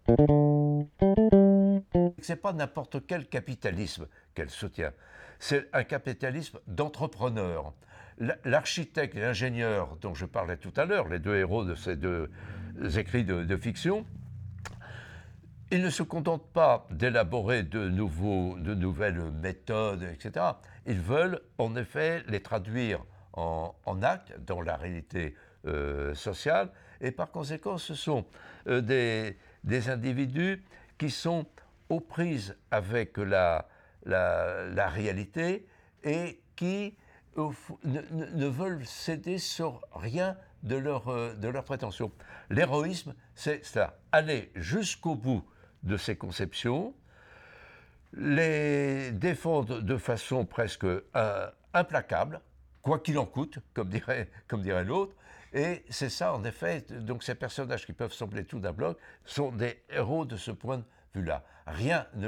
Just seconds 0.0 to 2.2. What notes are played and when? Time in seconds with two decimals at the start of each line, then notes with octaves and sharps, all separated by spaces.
0.08 A#2
0.19 D3
0.29 D3
1.02 G3
1.17 A3
1.32 G3
1.95 F3